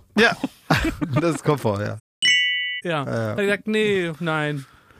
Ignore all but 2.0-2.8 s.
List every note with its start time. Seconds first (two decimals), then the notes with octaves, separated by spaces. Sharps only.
2.22 F#7
2.25 B6
2.28 C#7
2.30 F7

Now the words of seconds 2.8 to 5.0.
Ja. ja. Hat er gesagt, nee, nein.